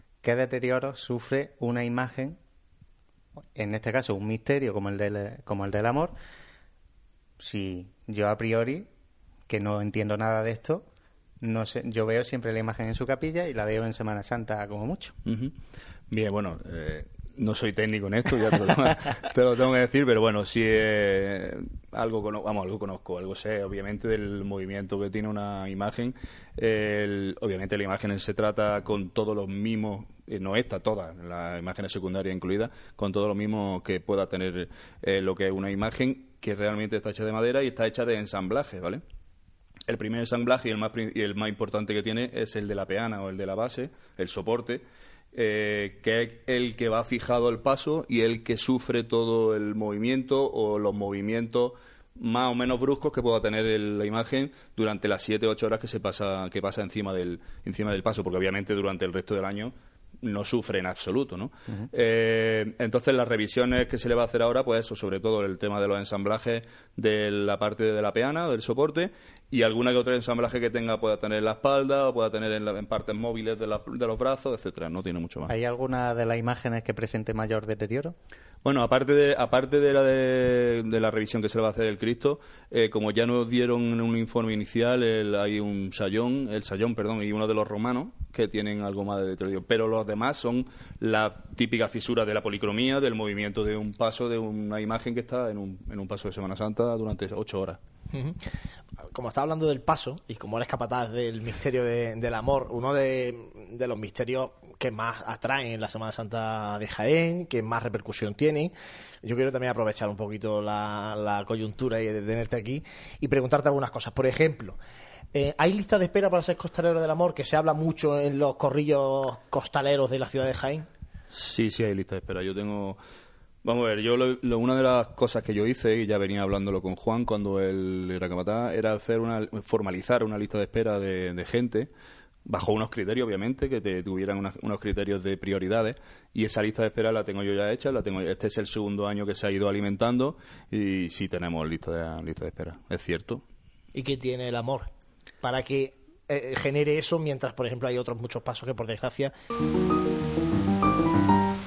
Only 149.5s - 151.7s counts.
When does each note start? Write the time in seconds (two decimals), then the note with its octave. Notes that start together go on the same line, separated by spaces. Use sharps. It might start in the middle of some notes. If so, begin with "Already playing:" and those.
Already playing: A#3 D6
149.59 D#2
149.74 F#3
149.90 D#3 D#6
150.05 A#3
150.21 D#2
150.37 E3
150.52 G2
150.67 G3
150.82 G#1 D6
150.99 E3
151.06 B5
151.14 G2
151.29 G3 A#5